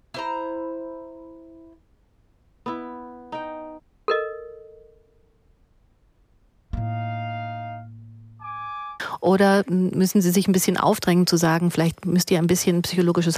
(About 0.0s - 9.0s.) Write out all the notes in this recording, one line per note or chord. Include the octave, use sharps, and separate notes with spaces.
E4 C5 A#5
B3 E4
D#4 G5
A4 A#4 D#5
A2 A#3 D#4 F5
G#5 D6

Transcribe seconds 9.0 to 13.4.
Oder müssen sie sich ein bisschen aufdrängen zu sagen, vielleicht müsst ihr ein bisschen psychologisches